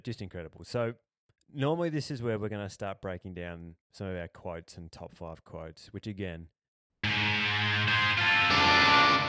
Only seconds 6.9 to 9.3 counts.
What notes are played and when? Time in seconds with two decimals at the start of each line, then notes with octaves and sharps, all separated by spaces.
7.04 G#2
7.88 G#4 C5
8.18 F4 A4
8.50 C#2 D4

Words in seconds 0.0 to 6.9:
just incredible. So normally this is where we're going to start breaking down some of our quotes and top five quotes, which again,